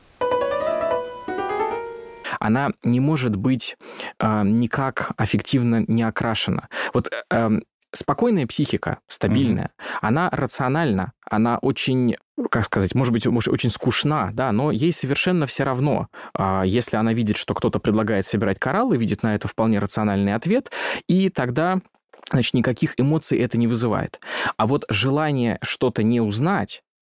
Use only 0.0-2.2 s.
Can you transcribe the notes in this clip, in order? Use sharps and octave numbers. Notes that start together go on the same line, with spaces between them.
B4
B4
C#5
D5
D#5
E5
D#5
E5
B4
F#4
G4
G#4
A4
A#4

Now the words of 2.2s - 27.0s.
Она не может быть э, никак аффективно не окрашена. Вот э, эм, спокойная психика, стабильная, она рациональна, она очень, как сказать, может быть, может, очень скучна, да, но ей совершенно все равно, а, если она видит, что кто-то предлагает собирать кораллы, видит на это вполне рациональный ответ, и тогда значит, никаких эмоций это не вызывает. А вот желание что-то не узнать,